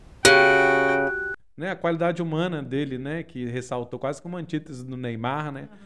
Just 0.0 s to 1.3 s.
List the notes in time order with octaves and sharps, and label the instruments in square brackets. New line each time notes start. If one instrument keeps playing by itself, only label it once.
[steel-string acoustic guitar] C#3 [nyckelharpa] F#4 G5 [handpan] G4 [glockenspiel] F#6